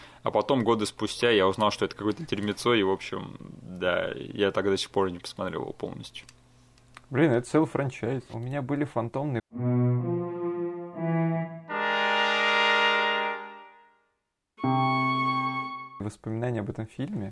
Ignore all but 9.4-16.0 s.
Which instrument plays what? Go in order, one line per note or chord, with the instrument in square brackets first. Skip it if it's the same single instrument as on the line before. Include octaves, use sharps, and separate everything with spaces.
[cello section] B2
F3
E3
[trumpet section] G#3 D4 G4 A#4 A#5
[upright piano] C3 [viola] C#6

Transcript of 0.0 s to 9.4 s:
А потом, годы спустя, я узнал, что это какое-то термицо, и, в общем, да, я тогда до сих пор не посмотрел его полностью. Блин, это целый франчайз. У меня были фантомные